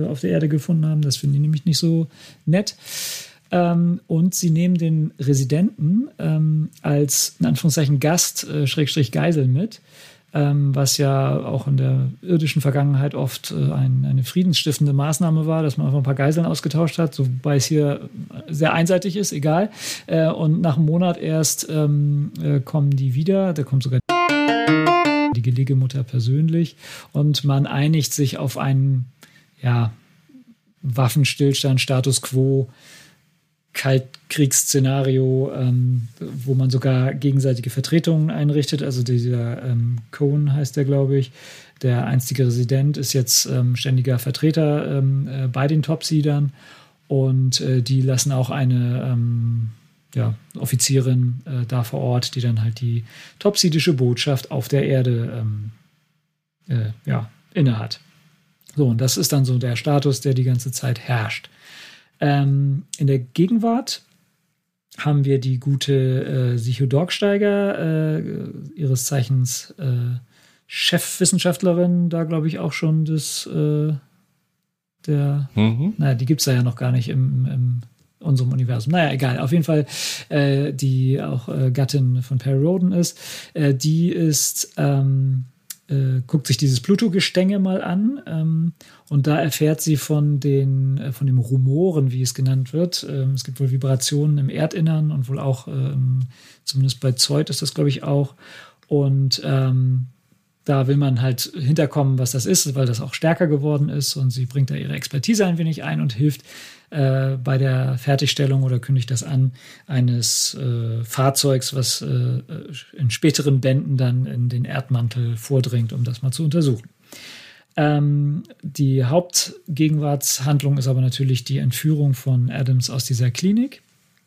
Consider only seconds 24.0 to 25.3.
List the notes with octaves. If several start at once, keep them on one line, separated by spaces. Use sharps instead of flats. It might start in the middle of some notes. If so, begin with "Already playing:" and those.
F4
D4
A#3
D#3
F4
D4